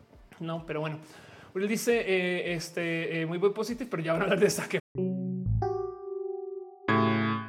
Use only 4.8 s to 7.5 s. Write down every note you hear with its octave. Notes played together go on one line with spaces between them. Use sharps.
C3 F#3
A1
F#4 G4
A2 C#3 G#6